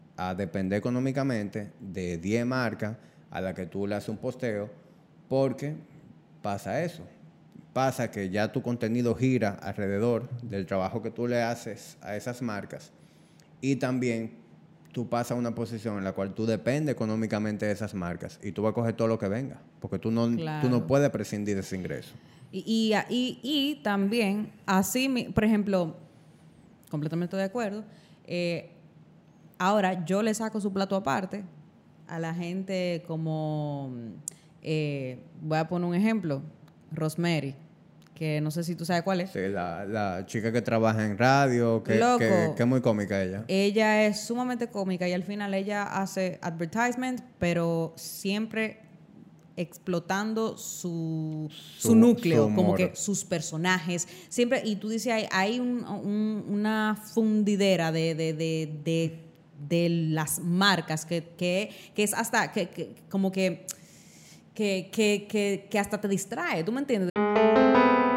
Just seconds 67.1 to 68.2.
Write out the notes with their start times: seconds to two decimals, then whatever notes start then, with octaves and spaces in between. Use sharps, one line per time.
67.16 G#3
67.36 A3
67.56 C4
67.75 B3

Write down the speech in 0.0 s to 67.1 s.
a depender económicamente de 10 marcas a las que tú le haces un posteo porque pasa eso. Pasa que ya tu contenido gira alrededor del trabajo que tú le haces a esas marcas y también tú pasas a una posición en la cual tú dependes económicamente de esas marcas y tú vas a coger todo lo que venga, porque tú no, tú no puedes prescindir de ese ingreso. Y, y, y, también, así, por ejemplo, completamente de acuerdo, eh, ahora yo le saco su plato aparte a la gente como, eh, voy a poner un ejemplo, Rosemary que no sé si tú sabes cuál es. Sí, la, chica que trabaja en radio, que, es muy cómica ella. Ella es sumamente cómica y al final ella hace advertisement, pero siempre explotando su, su, núcleo, como que sus personajes, siempre, y tú dices, hay, hay una fundidera de, de, de, de, las marcas que, que, que es hasta que como que que, que, que, hasta te distrae, ¿tú me entiendes?